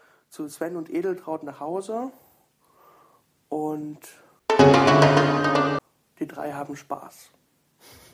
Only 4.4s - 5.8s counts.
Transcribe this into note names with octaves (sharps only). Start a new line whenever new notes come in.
A4
C#3 F#4 G#4
F4 G4
D3 E4 F#4
D#4 F4
D#4 F4
D#4
D4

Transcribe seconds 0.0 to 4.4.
zu Sven und Edeltraut nach Hause und